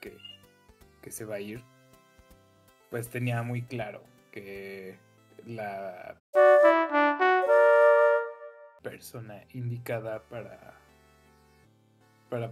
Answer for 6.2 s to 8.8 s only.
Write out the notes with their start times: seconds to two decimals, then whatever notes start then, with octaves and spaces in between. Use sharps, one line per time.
6.35 F#4 D5
6.64 E4
6.92 D4
7.20 F#4
7.42 C#5
7.48 A#4 D5